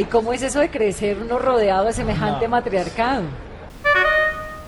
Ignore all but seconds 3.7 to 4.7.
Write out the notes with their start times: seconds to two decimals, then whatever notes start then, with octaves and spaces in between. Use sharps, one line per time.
3.85 D5
3.95 F#4
4.05 D#5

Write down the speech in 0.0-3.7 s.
¿Y cómo es eso de crecer uno rodeado de semejante No. matriarcado?